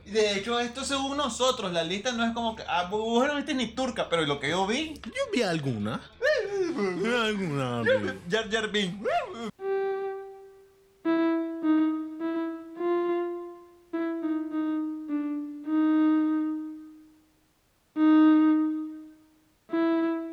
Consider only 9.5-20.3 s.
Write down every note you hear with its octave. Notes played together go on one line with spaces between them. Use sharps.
G4
E4
D#4
E4
F4
E4
D#4
D#4
D4
D#4
D#4
E4